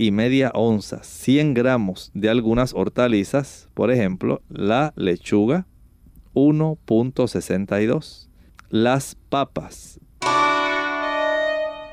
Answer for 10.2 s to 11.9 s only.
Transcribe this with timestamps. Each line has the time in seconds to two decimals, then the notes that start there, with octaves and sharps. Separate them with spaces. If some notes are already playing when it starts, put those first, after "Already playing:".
10.22 D4 E4 F#4
11.02 D#5